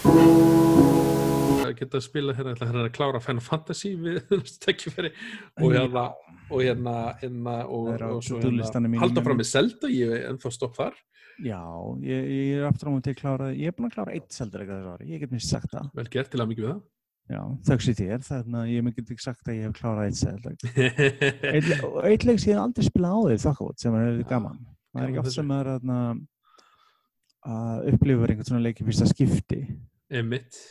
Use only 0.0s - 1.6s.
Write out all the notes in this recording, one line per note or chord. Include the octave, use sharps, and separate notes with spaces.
C#2 C#3 E3
C#2 C#3 E3
C#3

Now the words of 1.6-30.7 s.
að geta að spila hérna, hérna að klára Final Fantasy við næstu tækifæri. Og hérna og hérna, hérna og, Það og svo to-do-listanum hérna, halda fram með Zelda, ég er ennþá stopp þar Já, ég, ég er aftur á mútið klárað, ég er búin að klára eitt seldur eitthvað þessu ári, ég get mér sagt það. vel gert til að mikið við Já, þöggs í þér, þannig að ég get ekki sagt að ég hef klárað eitt seldur. það Eitt, og eitt leik sem ég aldrei spilað á því þokkavot sem er Já, gaman. Það er ekki oft sem maður þarna, að upplifa einhvern svona leik í fyrsta skipti. Emmitt